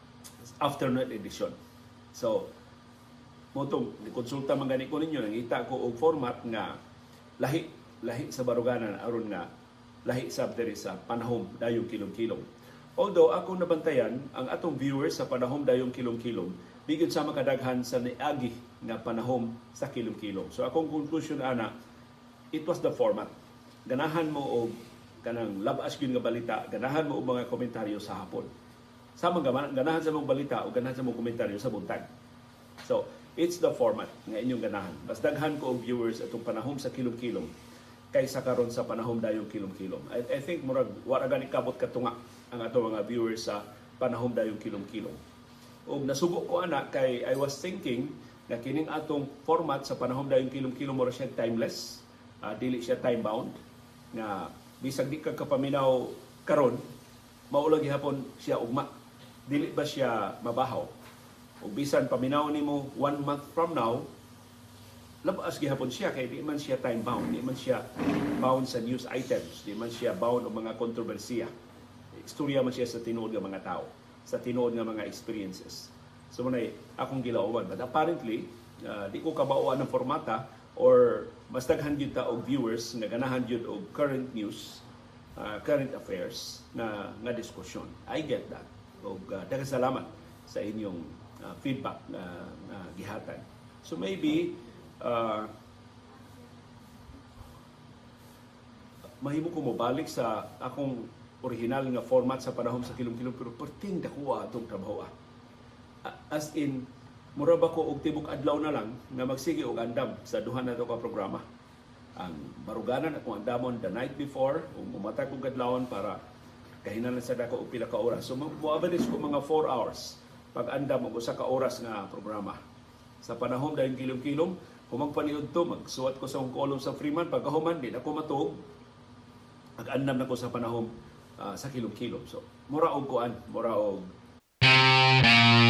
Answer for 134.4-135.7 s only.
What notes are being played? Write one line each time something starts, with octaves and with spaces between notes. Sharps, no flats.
C3
A#2